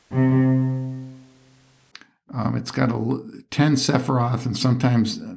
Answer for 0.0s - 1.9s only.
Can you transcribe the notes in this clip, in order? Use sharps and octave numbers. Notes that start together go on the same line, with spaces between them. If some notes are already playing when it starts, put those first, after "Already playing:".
C3